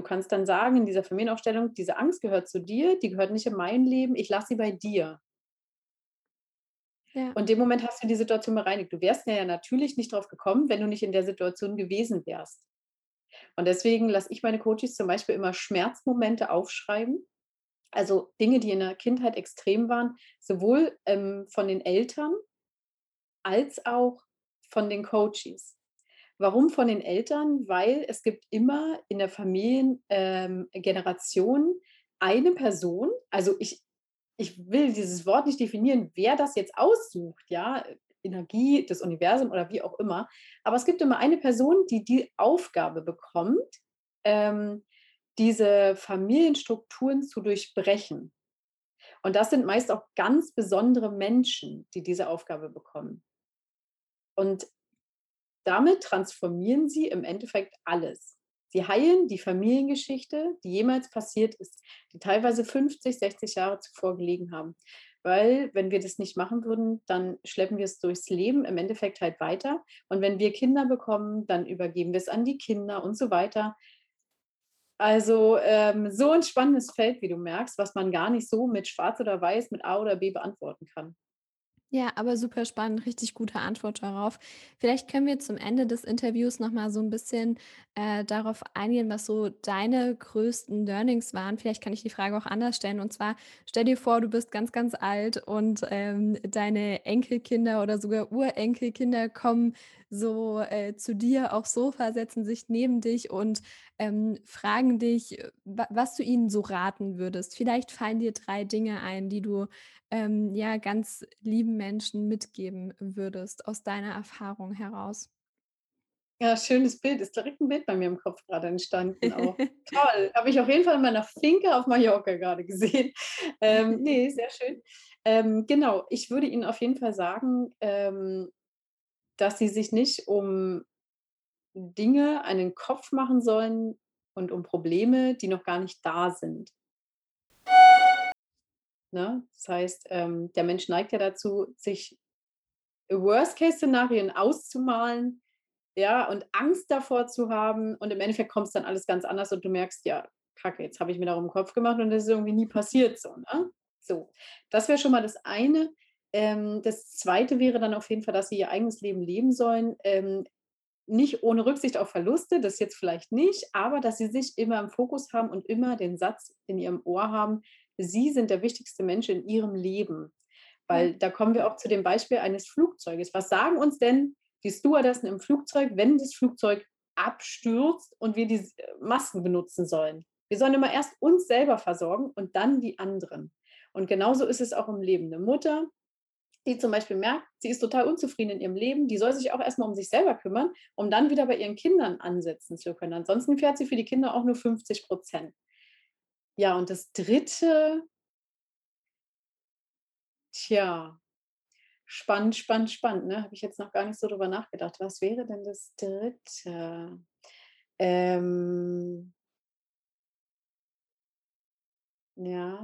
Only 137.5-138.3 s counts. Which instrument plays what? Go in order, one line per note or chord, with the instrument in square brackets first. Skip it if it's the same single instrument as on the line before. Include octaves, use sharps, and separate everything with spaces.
[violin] F#5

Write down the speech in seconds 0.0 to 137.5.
kannst dann sagen in dieser Familienaufstellung, diese Angst gehört zu dir, die gehört nicht in mein Leben, ich lasse sie bei dir. Ja. Und in dem Moment hast du die Situation bereinigt. Du wärst ja natürlich nicht drauf gekommen, wenn du nicht in der Situation gewesen wärst. Und deswegen lasse ich meine Coaches zum Beispiel immer Schmerzmomente aufschreiben. Also Dinge, die in der Kindheit extrem waren, sowohl ähm, von den Eltern als auch von den Coaches. Warum von den Eltern? Weil es gibt immer in der Familiengeneration ähm, eine Person, also ich, ich will dieses Wort nicht definieren, wer das jetzt aussucht, ja, Energie des Universums oder wie auch immer. Aber es gibt immer eine Person, die die Aufgabe bekommt, ähm, diese Familienstrukturen zu durchbrechen. Und das sind meist auch ganz besondere Menschen, die diese Aufgabe bekommen. Und damit transformieren sie im Endeffekt alles. Sie heilen die Familiengeschichte, die jemals passiert ist, die teilweise 50, 60 Jahre zuvor gelegen haben weil wenn wir das nicht machen würden, dann schleppen wir es durchs Leben im Endeffekt halt weiter. Und wenn wir Kinder bekommen, dann übergeben wir es an die Kinder und so weiter. Also ähm, so ein spannendes Feld, wie du merkst, was man gar nicht so mit Schwarz oder Weiß, mit A oder B beantworten kann. Ja, aber super spannend, richtig gute Antwort darauf. Vielleicht können wir zum Ende des Interviews noch mal so ein bisschen äh, darauf eingehen, was so deine größten Learnings waren. Vielleicht kann ich die Frage auch anders stellen. Und zwar stell dir vor, du bist ganz, ganz alt und ähm, deine Enkelkinder oder sogar Urenkelkinder kommen so äh, zu dir aufs Sofa, setzen sich neben dich und ähm, fragen dich, was du ihnen so raten würdest. Vielleicht fallen dir drei Dinge ein, die du ähm, ja ganz lieben Menschen mitgeben würdest aus deiner Erfahrung heraus? Ja, schönes Bild. Ist direkt ein Bild bei mir im Kopf gerade entstanden. Auch. Toll. Habe ich auf jeden Fall in meiner Finke auf Mallorca gerade gesehen. Ähm, nee, sehr schön. Ähm, genau, ich würde Ihnen auf jeden Fall sagen, ähm, dass Sie sich nicht um Dinge einen Kopf machen sollen und um Probleme, die noch gar nicht da sind.